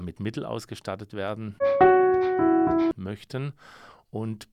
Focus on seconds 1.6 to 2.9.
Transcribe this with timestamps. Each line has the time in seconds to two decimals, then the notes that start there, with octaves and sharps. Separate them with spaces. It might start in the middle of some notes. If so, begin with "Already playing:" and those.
Already playing: C#5
1.81 F#4
2.39 E4
2.67 E4